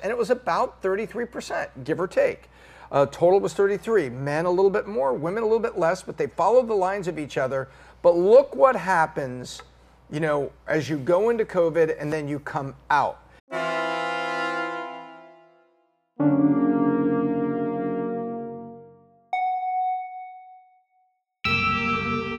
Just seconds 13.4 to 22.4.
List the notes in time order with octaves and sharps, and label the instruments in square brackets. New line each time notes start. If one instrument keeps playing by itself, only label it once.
[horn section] E3 C4 E4 F4
[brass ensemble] F#1 A#3 [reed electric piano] D3 C#4 D4
[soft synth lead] F#5
[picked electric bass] F#1 C2 [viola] A#3 [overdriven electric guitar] G4 [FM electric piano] E6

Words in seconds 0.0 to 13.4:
And it was about 33%, give or take. Uh, total was 33. Men a little bit more, women a little bit less, but they follow the lines of each other. But look what happens, you know, as you go into COVID and then you come out.